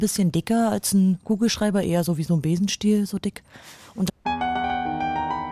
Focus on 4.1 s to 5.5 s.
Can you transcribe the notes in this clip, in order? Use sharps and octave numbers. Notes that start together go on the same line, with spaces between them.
E2 G#5
F#5
E2 F#5
G5
F#5
D#3 G5
G5
E2 A#5
B5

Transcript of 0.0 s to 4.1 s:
bisschen dicker als ein Kugelschreiber, eher so wie so ein Besenstiel, so dick. Und